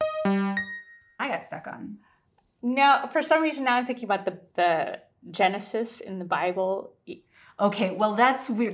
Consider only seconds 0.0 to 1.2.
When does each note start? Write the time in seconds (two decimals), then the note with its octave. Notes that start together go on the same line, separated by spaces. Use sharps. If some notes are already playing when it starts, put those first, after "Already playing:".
0.01 D#5
0.25 G3
0.57 A#6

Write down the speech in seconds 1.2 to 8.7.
i got stuck on Now, for some reason, now I'm thinking about the the Genesis in the Bible. okay well that's weird